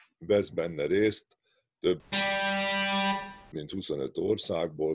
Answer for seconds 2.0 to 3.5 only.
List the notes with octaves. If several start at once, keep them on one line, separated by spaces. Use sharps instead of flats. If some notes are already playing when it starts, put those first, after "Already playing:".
G3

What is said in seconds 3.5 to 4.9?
mint 25 országból,